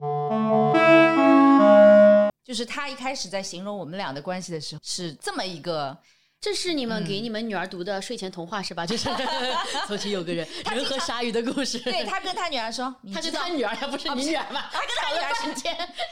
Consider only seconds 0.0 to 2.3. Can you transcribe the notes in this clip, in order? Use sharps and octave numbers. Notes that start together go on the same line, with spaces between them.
D3
A3
D3
E4
C#4
G#3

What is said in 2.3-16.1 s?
就是他一开始在形容我们俩的关系的时候，是这么一个这是你们给你们女儿读的睡前童话是吧？就是从前有个人人和鲨鱼的故事。对他跟他女儿说， 你他是知道他女儿，他不是你女儿吗？他跟他女儿之间。